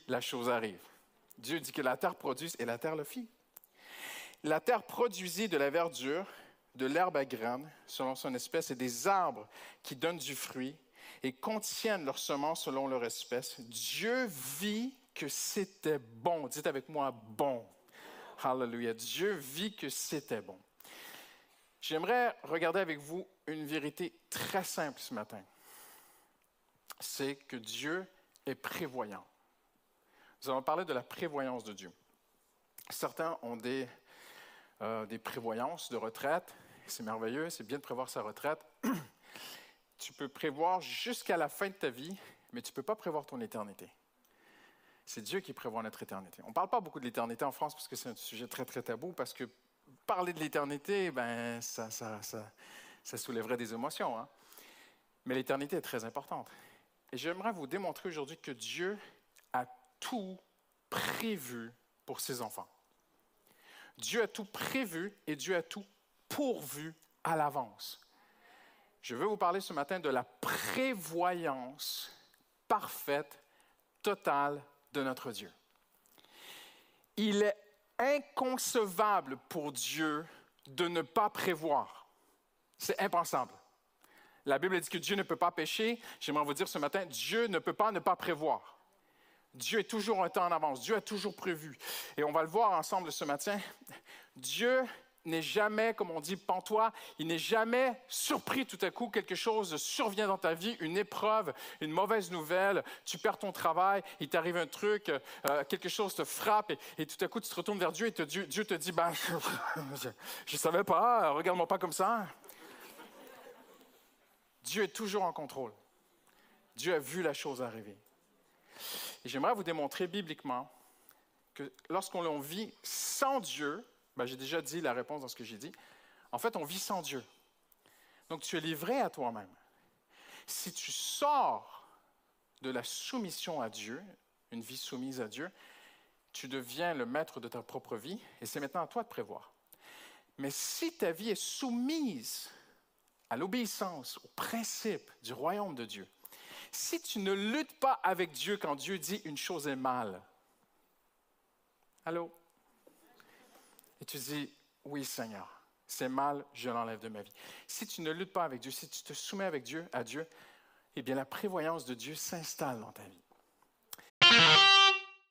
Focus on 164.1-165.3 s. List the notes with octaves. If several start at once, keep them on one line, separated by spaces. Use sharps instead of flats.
F4
A#3
E3
D#3
G4